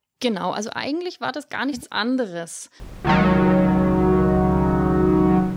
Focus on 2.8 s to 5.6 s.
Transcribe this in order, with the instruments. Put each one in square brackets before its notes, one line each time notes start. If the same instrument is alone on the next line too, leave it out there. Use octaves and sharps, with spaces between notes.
[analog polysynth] C#2 D#3 F#3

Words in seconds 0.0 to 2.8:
Genau, also eigentlich war das gar nichts anderes.